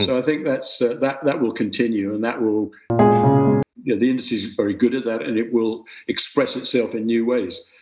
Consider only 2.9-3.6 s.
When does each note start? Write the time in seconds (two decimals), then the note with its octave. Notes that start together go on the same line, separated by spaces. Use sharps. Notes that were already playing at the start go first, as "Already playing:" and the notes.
Already playing: A#2
2.99 G#3 G#4
3.23 C#3
3.47 G#3